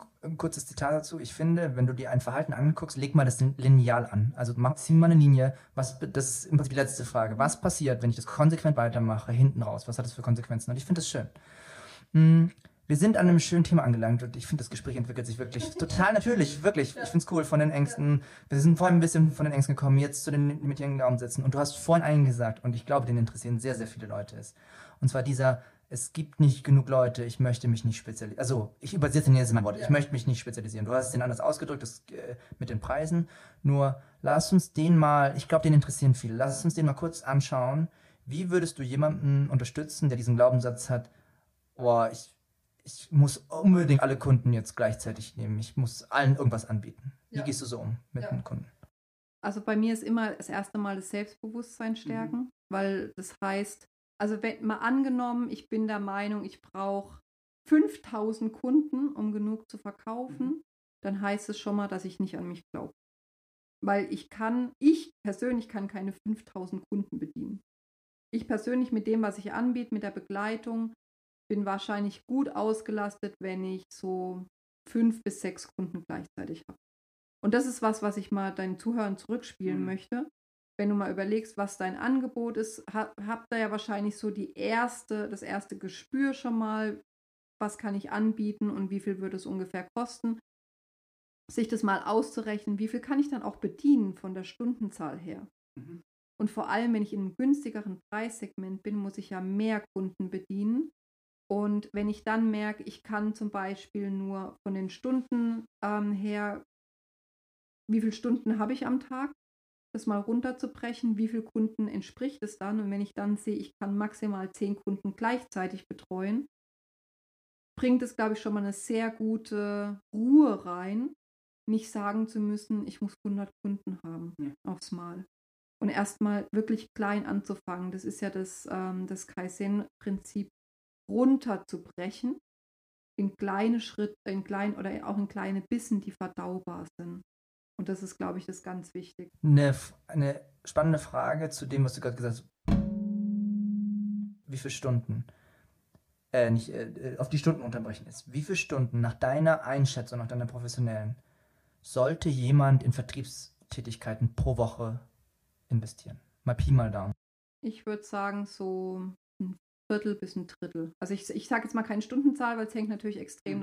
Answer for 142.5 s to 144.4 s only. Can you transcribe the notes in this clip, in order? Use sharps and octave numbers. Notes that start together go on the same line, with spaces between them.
F#3 G#3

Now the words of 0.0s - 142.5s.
ein kurzes Zitat dazu, ich finde, wenn du dir ein Verhalten anguckst, leg mal das Lineal an. Also mach, zieh mal eine Linie. Was, das ist im Prinzip die letzte Frage. Was passiert, wenn ich das konsequent weitermache, hinten raus? Was hat das für Konsequenzen? Und ich finde das schön. Hm, Wir sind an einem schönen Thema angelangt und ich finde, das Gespräch entwickelt sich wirklich total natürlich, wirklich. Ich finde es cool von den Ängsten. Wir sind vorhin ein bisschen von den Ängsten gekommen, jetzt zu den mit ihren Glaubenssätzen. Und du hast vorhin einen gesagt und ich glaube, den interessieren sehr, sehr viele Leute ist. Und zwar dieser, es gibt nicht genug Leute, ich möchte mich nicht spezialisieren. Also, ich übersetze jetzt mein Wort, ich möchte mich nicht spezialisieren. Du hast den anders ausgedrückt, das, äh, mit den Preisen. Nur, lass uns den mal, ich glaube, den interessieren viele. Lass uns den mal kurz anschauen. Wie würdest du jemanden unterstützen, der diesen Glaubenssatz hat, boah, ich, ich muss unbedingt alle Kunden jetzt gleichzeitig nehmen. Ich muss allen irgendwas anbieten. Wie Ja. gehst du so um mit Ja. den Kunden? Also bei mir ist immer das erste Mal das Selbstbewusstsein stärken, weil das heißt, also wenn mal angenommen, ich bin der Meinung, ich brauche 5000 Kunden, um genug zu verkaufen, dann heißt es schon mal, dass ich nicht an mich glaube. Weil ich kann, ich persönlich kann keine 5000 Kunden bedienen. Ich persönlich mit dem, was ich anbiete, mit der Begleitung, bin wahrscheinlich gut ausgelastet, wenn ich so fünf bis sechs Kunden gleichzeitig habe. Und das ist was, was ich mal deinen Zuhörern zurückspielen Mhm. möchte. Wenn du mal überlegst, was dein Angebot ist, ha- habt ihr ja wahrscheinlich so die erste, das erste Gespür schon mal, was kann ich anbieten und wie viel würde es ungefähr kosten. Sich das mal auszurechnen, wie viel kann ich dann auch bedienen von der Stundenzahl her. Mhm. Und vor allem, wenn ich in einem günstigeren Preissegment bin, muss ich ja mehr Kunden bedienen. Und wenn ich dann merke, ich kann zum Beispiel nur von den Stunden ähm, her, wie viele Stunden habe ich am Tag, das mal runterzubrechen, wie viele Kunden entspricht es dann? Und wenn ich dann sehe, ich kann maximal zehn Kunden gleichzeitig betreuen, bringt es, glaube ich, schon mal eine sehr gute Ruhe rein, nicht sagen zu müssen, ich muss 100 Kunden haben Ja. aufs Mal. Und erstmal wirklich klein anzufangen. Das ist ja das, ähm, das Kaizen-Prinzip, runterzubrechen in kleine Schritte, in klein oder auch in kleine Bissen, die verdaubar sind. Und das ist, glaube ich, das ganz wichtig. Eine, eine spannende Frage zu dem, was du gerade gesagt hast.